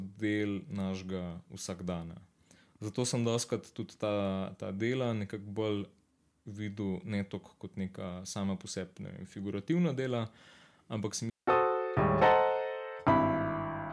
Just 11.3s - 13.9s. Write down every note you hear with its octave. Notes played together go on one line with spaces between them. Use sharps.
F#4 A4 C5 D#6
D#2 A2 G3 G#3
A4 C5 D#5 F#5 A5 A#5
G#1 G2 E4 B5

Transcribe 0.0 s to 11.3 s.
del našega vsakdana. Zato sem doskrat tudi ta, ta dela nekako bolj videl ne toliko kot neka sama po sebi ne vem, figurativna dela, ampak sem